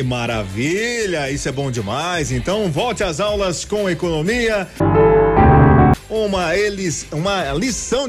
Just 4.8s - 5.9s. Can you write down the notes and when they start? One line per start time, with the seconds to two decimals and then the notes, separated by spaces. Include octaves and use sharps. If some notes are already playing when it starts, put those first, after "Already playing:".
Already playing: G1 G2 E3 G3
4.95 A4
5.36 E1 D2 C3 G4
5.78 F#4